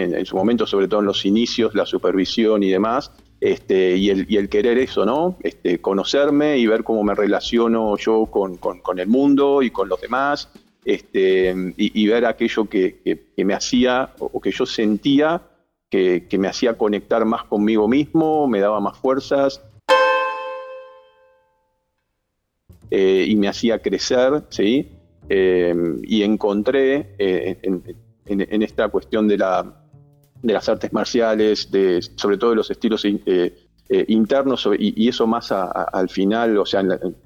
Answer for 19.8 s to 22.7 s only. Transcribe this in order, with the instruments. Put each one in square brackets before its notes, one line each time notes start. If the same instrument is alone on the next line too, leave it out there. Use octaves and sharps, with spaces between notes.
[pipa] A4 C5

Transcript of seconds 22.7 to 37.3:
eh, y me hacía crecer, ¿sí? Eh, y encontré eh, en, esta cuestión de, de las artes marciales, de, sobre todo de los estilos eh, internos, y, eso más al final, o sea,